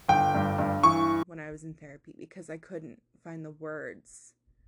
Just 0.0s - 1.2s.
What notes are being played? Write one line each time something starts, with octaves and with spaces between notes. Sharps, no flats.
G1 G5
G2
G2
E3 C#6